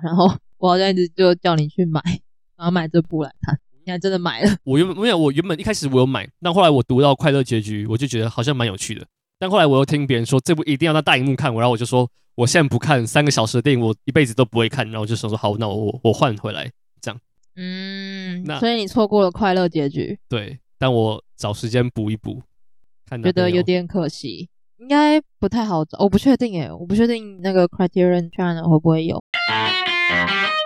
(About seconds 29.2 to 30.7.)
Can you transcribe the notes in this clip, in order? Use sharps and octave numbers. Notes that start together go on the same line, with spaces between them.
F5
A2
F#4
F4
F2
G3
D#5